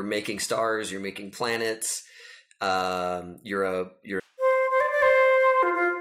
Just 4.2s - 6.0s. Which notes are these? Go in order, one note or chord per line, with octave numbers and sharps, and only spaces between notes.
C5
C5
D5
D5
C5
F4
F4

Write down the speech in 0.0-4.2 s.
making stars. You're making planets. Um, you're a, you're